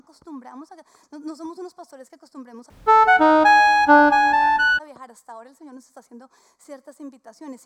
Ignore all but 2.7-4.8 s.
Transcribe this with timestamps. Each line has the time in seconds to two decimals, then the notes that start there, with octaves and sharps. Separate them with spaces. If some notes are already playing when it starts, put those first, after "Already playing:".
2.87 A4
3.07 F#5
3.20 D#4
3.45 G#5
3.88 D4
4.11 G#5
4.32 A5
4.59 F#6